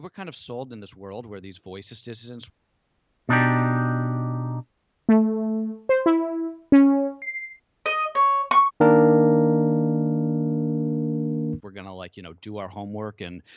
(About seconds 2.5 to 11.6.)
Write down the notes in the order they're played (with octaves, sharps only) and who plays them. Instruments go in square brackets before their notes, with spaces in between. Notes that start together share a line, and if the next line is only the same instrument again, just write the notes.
[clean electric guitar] B2 D4 D#4 G4
[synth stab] A3
C5
E4
C#4
C7
[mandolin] D#5
C#5
C#6
[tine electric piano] D#3 A#3 D4 A#4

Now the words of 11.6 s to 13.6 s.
were going to like you know do our homework and